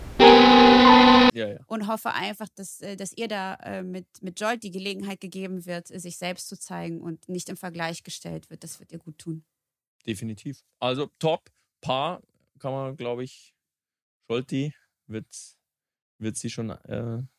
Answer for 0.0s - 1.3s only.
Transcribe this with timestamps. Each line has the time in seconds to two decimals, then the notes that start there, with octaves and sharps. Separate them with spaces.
0.20 B3 C4 G4 A#4 G#5
0.85 A5 B5 C6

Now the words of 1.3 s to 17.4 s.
ja, ja. Und hoffe einfach, dass, äh, dass ihr da äh, mit, mit Jolt die Gelegenheit gegeben wird, sich selbst zu zeigen und nicht im Vergleich gestellt wird. Das wird ihr gut tun. Definitiv. Also top, Paar kann man, glaube ich, Scholti wird, wird sie schon äh,